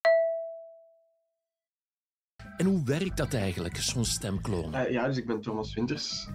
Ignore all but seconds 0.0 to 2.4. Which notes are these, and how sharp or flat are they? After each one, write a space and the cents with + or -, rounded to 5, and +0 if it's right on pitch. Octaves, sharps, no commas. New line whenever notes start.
E5 +0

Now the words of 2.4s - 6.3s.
En hoe werkt dat eigenlijk, zo'n stemkloon? Eh, ja, dus ik ben Thomas Winters.